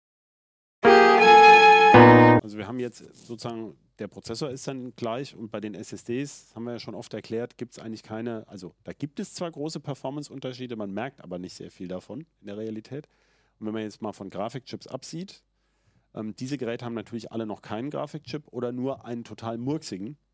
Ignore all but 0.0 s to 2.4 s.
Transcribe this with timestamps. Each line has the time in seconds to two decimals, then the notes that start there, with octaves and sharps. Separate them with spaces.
0.85 A#3 G4 G#4
1.20 A4 G#5
1.94 A#2 B3 D#4